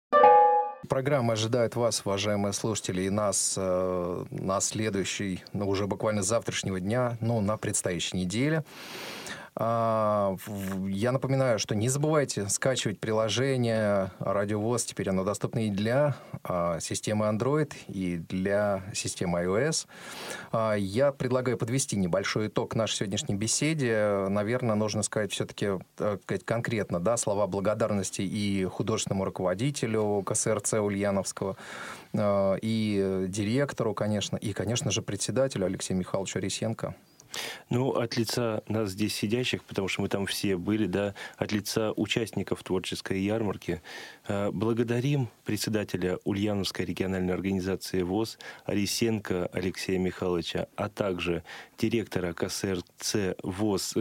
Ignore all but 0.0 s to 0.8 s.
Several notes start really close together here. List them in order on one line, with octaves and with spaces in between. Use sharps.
D5 C5 B4 G#5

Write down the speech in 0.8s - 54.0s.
программы ожидают вас, уважаемые слушатели, и нас э, на следующий, ну, уже буквально завтрашнего дня, ну, на предстоящей неделе. А, я напоминаю, что не забывайте скачивать приложение Радиовоз. Теперь оно доступно и для а, системы Android, и для системы iOS. А, я предлагаю подвести небольшой итог нашей сегодняшней беседе. Наверное, нужно сказать все-таки э, конкретно да, слова благодарности и художественному руководителю КСРЦ Ульяновского, и директору, конечно, и, конечно же, председателю Алексею Михайловичу Арисенко. Ну, от лица нас здесь сидящих, потому что мы там все были, да, от лица участников творческой ярмарки, э, благодарим председателя Ульяновской региональной организации ВОЗ Арисенко Алексея Михайловича, а также директора КСРЦ ВОЗ,